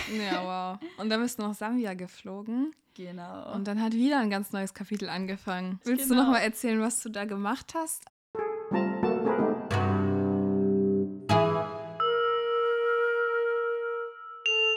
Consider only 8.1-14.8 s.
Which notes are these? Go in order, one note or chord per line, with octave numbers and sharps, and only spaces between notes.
G#4 A4
G3 A3 C4 F4 A5 A#5
A3 A#3 F#4 A4 A5
A3 C4 G#4 A#4 B4
G#3 A3 B3 D#4 G4
G2 C3 F#4
E3 E4 G#4
A#4 E6
A4 F7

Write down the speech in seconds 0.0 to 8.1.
ja, wow. Und dann bist du nach Sambia geflogen. Genau. Und dann hat wieder ein ganz neues Kapitel angefangen. Willst genau. du noch mal erzählen, was du da gemacht hast?